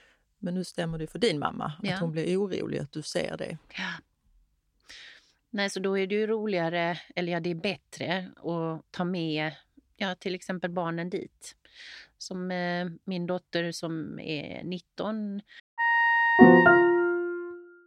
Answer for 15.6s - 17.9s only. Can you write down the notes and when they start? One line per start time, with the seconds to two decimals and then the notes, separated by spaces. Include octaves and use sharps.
15.79 A#5
16.39 F3 B3 F#4
16.66 F4 F6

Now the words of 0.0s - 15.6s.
Men nu stämmer det för din mamma, ja. att hon blir orolig att du ser det. Ja. Nej, så då är det ju roligare, eller ja, det är bättre att ta med ja, till exempel barnen dit. Som eh, min dotter som är 19,